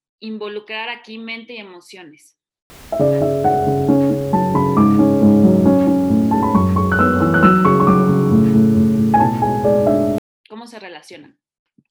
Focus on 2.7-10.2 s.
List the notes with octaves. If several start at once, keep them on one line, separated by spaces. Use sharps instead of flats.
E5
C#3 D5
C#3 E5
C#3 F#5
C#3
C#4
C#4
F#3 A5
C#3 B5
G#2 D6
C#4
G#2
F#3
C#4
C#4
A2
G#3 A5
B5
F#2 C#6
G#3 C#6
F#6
B3 E6
E3 E6
F#6
F#3 E6
C#3 C#6
C#6
F#3 D6
C#3
A2
A2
A2
A2
G#5
B2 A5
G#3 G#5
G#3 D5
D4 E5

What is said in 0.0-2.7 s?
involucrar aquí mente y emociones?